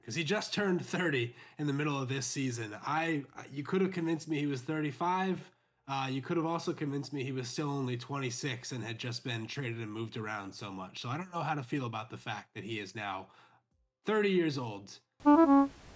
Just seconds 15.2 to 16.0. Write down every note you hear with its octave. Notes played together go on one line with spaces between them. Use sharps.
D4
E4
C#4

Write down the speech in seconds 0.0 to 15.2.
Because he just turned 30 in the middle of this season. I you could have convinced me he was 35. Uh, you could have also convinced me he was still only 26 and had just been traded and moved around so much. So I don't know how to feel about the fact that he is now 30 years old